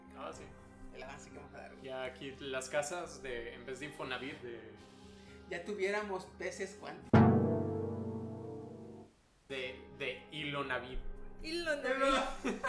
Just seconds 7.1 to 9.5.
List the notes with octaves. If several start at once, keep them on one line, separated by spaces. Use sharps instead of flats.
G2 B2 D3 E3 A3 A#3